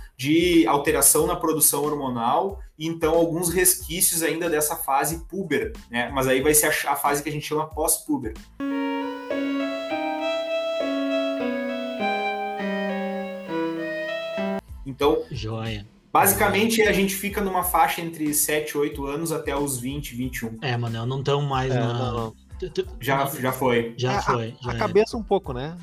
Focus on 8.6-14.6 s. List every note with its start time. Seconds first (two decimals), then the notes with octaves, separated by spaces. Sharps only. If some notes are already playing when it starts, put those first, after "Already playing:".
Already playing: C#4
8.71 A#4
9.01 B4
9.30 C#4 C#5
9.60 E5
9.90 D#4 G5
10.21 E5
10.50 E5
10.80 C#4
11.09 E5
11.39 B3 C#5
11.69 E5
12.00 G#3 G5
12.59 G3 D#5
12.89 C#5
13.48 E3 B4
13.78 D#5
14.08 E5
14.37 G3